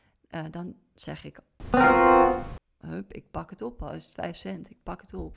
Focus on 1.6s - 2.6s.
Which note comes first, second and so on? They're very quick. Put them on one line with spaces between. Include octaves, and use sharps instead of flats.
B3 C4 A#4 F4 F#4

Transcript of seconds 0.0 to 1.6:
uh, dan zeg ik,